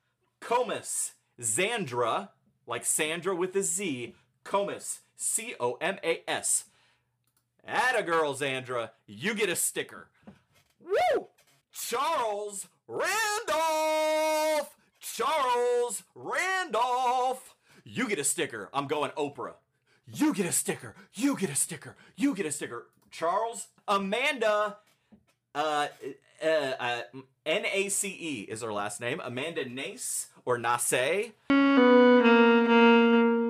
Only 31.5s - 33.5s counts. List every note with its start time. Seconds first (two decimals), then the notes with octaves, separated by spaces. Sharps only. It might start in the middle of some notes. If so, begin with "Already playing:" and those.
Already playing: C#4
31.77 B3
32.22 A#3
32.68 A#3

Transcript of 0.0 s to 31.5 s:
Comas. Zandra, like Sandra with a Z. Comas. C O M A S. Atta girl, Zandra. You get a sticker. Woo! Charles Randolph! Charles Randolph! You get a sticker. I'm going Oprah. You get a sticker. You get a sticker. You get a sticker. Charles, Amanda, uh, uh, uh, N A C E is her last name. Amanda Nace or Nace.